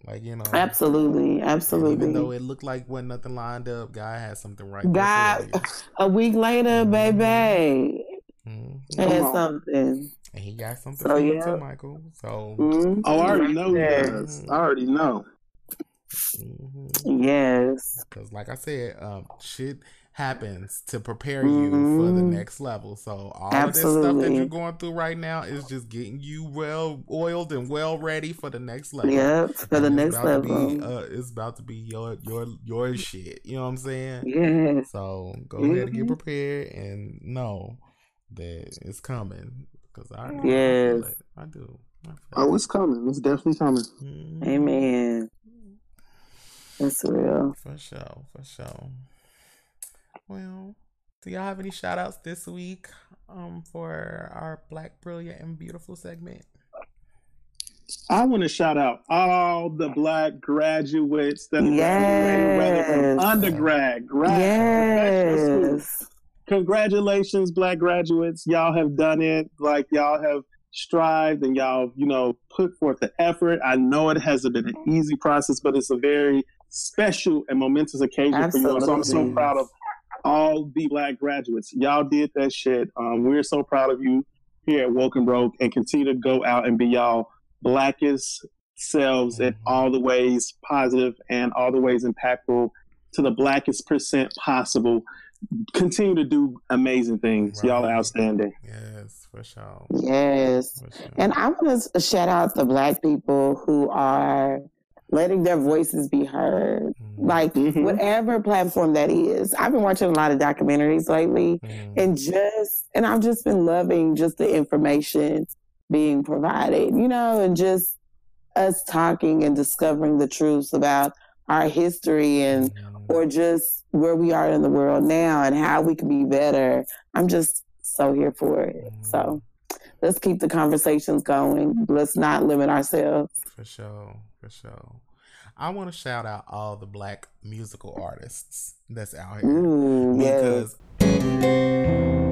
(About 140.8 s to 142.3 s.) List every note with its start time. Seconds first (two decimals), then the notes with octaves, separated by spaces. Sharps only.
141.00 G#1 E3 F#3 G#3 C#4 G#4
141.20 C3 G4
141.41 F#4 C5
141.85 E2 C3 E3